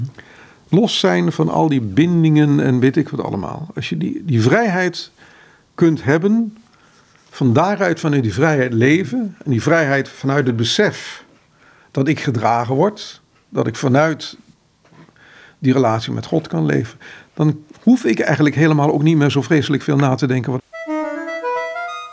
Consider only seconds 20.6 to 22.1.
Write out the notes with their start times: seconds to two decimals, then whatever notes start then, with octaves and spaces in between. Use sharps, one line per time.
20.74 E5
20.88 D#4
21.02 D4
21.15 E4
21.27 E5
21.43 B4
21.56 E5
21.75 F5
21.88 D#6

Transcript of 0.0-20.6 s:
Los zijn van al die bindingen en weet ik wat allemaal. Als je die, die vrijheid kunt hebben, van daaruit vanuit die vrijheid leven. En die vrijheid vanuit het besef dat ik gedragen word. Dat ik vanuit die relatie met God kan leven. Dan hoef ik eigenlijk helemaal ook niet meer zo vreselijk veel na te denken wat